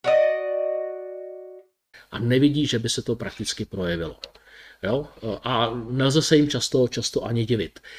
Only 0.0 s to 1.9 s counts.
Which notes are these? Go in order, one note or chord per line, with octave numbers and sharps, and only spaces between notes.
F#4 D5 D#5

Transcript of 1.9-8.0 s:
a nevidí, že by se to prakticky projevilo. Jo? A nelze se jim často, často ani divit.